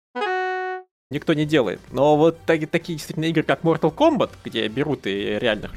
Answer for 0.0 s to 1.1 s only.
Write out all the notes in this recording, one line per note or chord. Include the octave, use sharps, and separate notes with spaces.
B3
G#4
F#4